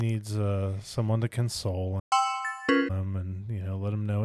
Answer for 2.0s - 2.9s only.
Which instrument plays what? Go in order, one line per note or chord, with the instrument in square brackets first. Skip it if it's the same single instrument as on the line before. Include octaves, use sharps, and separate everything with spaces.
[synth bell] G5 C6 E6 C#7 E7 F#7
A6
C#4 F4 A#4 B4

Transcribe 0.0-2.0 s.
needs uh, someone to console